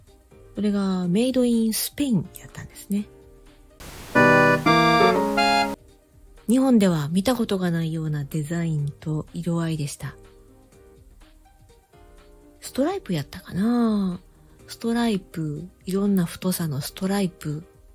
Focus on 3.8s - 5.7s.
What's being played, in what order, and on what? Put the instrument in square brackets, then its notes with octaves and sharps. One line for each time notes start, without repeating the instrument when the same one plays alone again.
[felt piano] B2 D#3 G3 [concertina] B4 D5
[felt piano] E3 [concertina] A#3 F5 D6
[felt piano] F#3 A4
G#3 C#4 A#5
[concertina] F5 G#5 F6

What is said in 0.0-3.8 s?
それがメイドインスペインやったんですね。